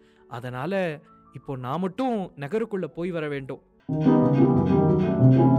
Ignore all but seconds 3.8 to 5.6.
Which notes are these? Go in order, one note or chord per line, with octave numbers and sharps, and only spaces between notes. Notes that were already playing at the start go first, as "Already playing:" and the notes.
D#3
G3 B3 D#4
C#3
E3 G3 B3
F#2
D#3 G3
F#3
A3 D4
C3
E3 A3 C#4 E4